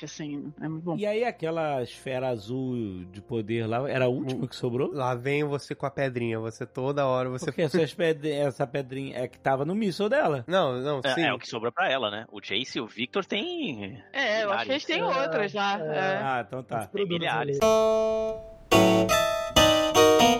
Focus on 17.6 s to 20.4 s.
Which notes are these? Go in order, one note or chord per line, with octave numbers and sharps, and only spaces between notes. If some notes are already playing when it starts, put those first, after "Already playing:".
A3
A2 F#3 C#4 B4
D#5 E5 A5
C4 D4 D#4 D#5 A5 B5
D#4 F#4 A#4 D#5
A#3 B3 A#4